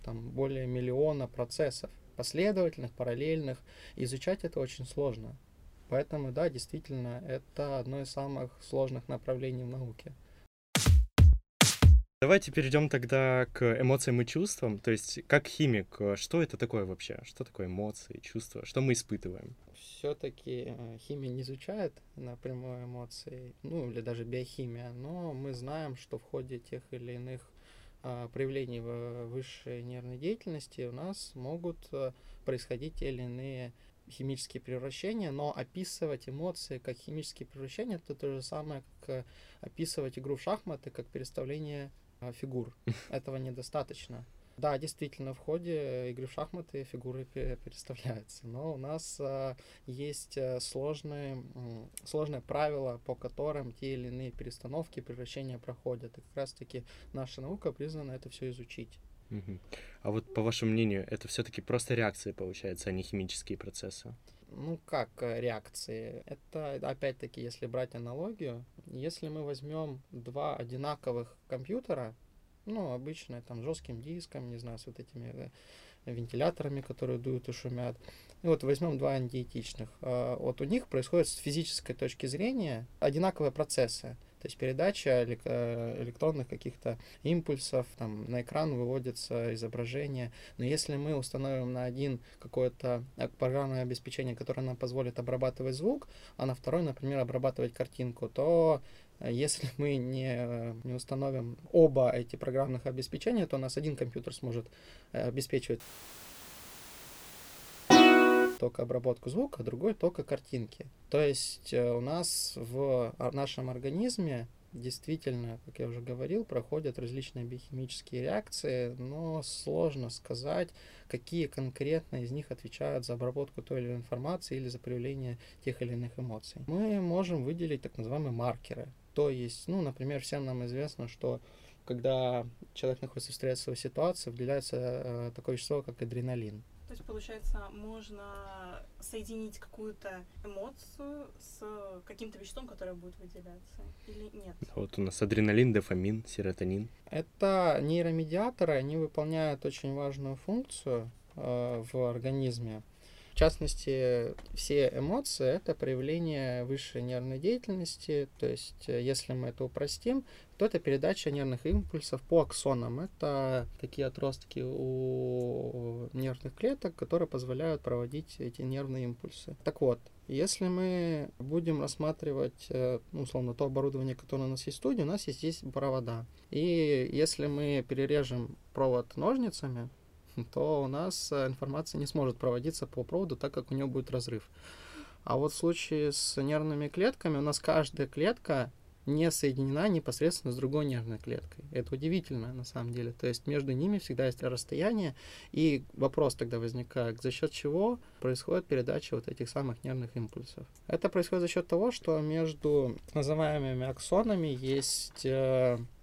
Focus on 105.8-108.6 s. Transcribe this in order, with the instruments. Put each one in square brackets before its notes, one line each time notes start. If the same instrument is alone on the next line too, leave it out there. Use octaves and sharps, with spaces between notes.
[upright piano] B3 D#4 E4 [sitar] F#4 B4